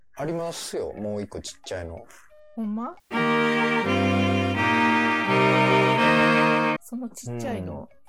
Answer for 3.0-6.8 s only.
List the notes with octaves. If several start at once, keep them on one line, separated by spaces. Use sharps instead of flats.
D#3 A#3 G4 A#4
G2 G3 C4 F4
A#2 A#3 D#4 G4
C3 G3 D#4 A#4
D#3 A#3 D#4 C5